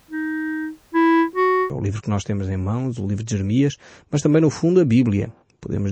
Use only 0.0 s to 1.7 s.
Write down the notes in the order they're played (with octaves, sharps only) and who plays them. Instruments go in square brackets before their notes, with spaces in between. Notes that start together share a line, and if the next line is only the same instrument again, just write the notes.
[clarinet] D#4
E4
F#4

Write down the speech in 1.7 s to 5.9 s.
é o livro que nós temos em mãos, o livro de Jeremias, mas também no fundo a Bíblia. Podemos